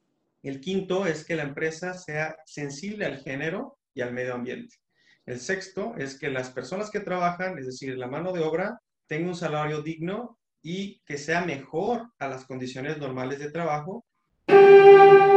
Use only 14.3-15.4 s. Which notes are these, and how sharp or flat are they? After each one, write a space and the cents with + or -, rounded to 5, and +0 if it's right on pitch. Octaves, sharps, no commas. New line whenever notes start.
G4 +20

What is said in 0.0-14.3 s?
el quinto es que la empresa sea sensible al género y al medio ambiente. El sexto es que las personas que trabajan, es decir, la mano de obra, tenga un salario digno y que sea mejor a las condiciones normales de trabajo